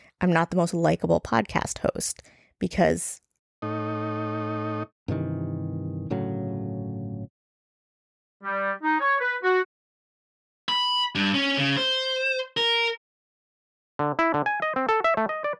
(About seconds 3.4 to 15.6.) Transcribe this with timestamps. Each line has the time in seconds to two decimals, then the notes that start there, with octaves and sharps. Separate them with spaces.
3.62 A2 D#4
5.08 G2 C3 D#3 E3
6.10 G1 A2 C#3 F#3
8.44 G3
8.83 D#4
9.00 C#5
9.20 B4
9.42 F#4
10.69 B5
11.15 G2
11.34 C#4
11.58 C#3
11.77 C5
12.57 A#4
13.99 D3
14.19 E4
14.34 D3
14.46 G#5
14.62 D#5
14.76 C4
14.89 A4
15.04 E5
15.17 A3
15.29 D#5
15.44 D5